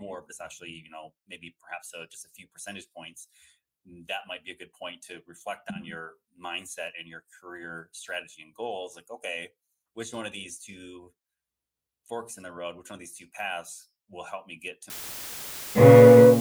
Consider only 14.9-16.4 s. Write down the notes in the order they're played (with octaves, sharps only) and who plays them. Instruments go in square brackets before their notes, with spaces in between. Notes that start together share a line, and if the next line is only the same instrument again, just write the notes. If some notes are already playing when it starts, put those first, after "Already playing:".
[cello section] A#2 C#3 [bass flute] B4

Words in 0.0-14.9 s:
more but it's actually you know maybe perhaps a, just a few percentage points that might be a good point to reflect on mm-hmm. your mindset and your career strategy and goals like okay which one of these two forks in the road which one of these two paths will help me get to